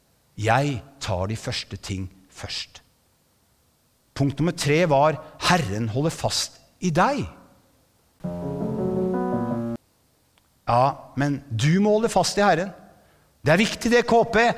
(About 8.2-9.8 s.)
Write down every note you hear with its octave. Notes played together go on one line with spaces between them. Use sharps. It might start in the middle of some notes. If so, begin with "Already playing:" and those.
F2
C#3
F1
F#3
F#3
B3
A#2
A#2